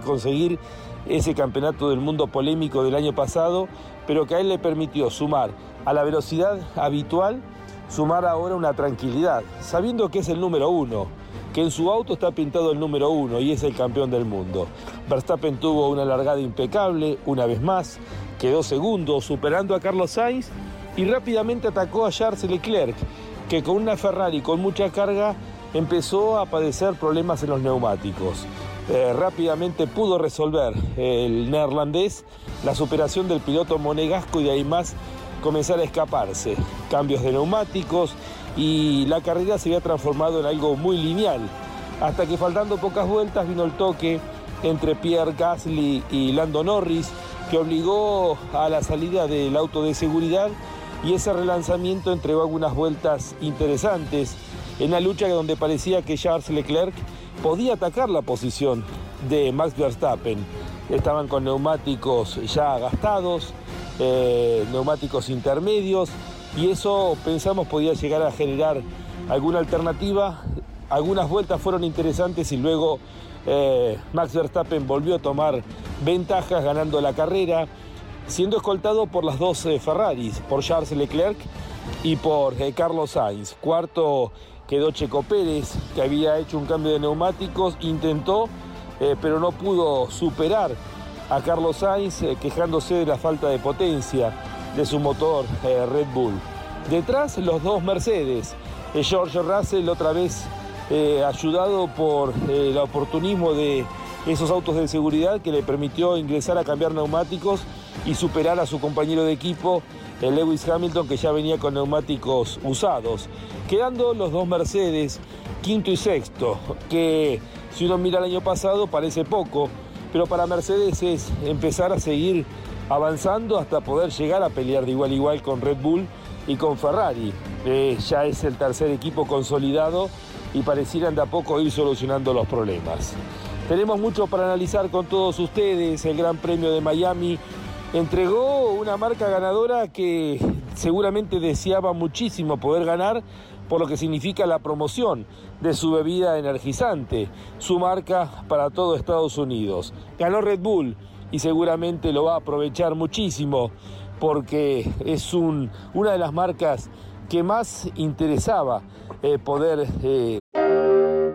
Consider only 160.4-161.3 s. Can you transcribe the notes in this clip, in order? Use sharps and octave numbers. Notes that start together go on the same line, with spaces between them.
D#2 D#4 G4 F5